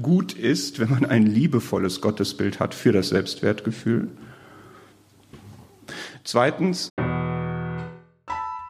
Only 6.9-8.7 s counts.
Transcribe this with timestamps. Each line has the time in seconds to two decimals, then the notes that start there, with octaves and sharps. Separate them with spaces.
6.98 E2 B2
8.28 A5 B5 E6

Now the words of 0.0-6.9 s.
gut ist, wenn man ein liebevolles Gottesbild hat für das Selbstwertgefühl. Zweitens,